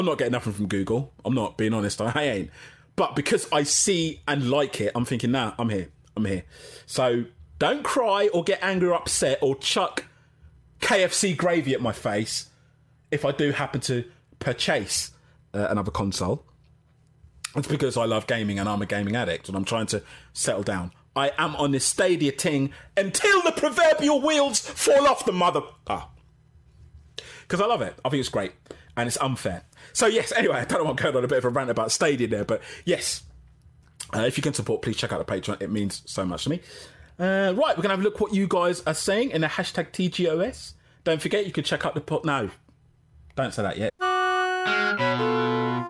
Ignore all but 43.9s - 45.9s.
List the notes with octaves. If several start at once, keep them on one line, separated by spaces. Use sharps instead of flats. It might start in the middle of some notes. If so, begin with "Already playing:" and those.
F#4 D6 F#6
G#3 F6
B2 C#5 B5
F4 A4